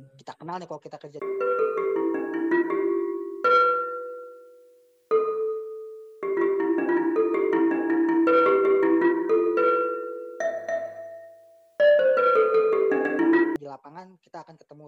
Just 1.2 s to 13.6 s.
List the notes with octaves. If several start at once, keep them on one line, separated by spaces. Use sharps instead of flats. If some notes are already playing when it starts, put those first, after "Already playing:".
G4
B4
A4
G4
E4
D4
E4
F4
G4
B4
A4
G4
F4
G4
E4
D4
F4
E4
A4
G4
E4
D4
E4
E4
B4
G4
G4
E4
F4
A4
B4
E5
E5
D5
C5
B4
A4
A4
G4
D4
D4
E4
F4